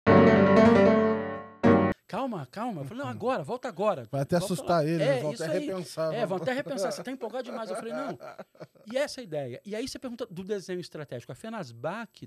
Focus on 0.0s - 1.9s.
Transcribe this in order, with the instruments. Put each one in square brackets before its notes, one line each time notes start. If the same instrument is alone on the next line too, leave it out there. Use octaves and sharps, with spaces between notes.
[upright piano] G2 D3 F#3 A3
A#3
A3
G3
G3
A3
A#3
G3
A3
G2 D#3 F#3 A#3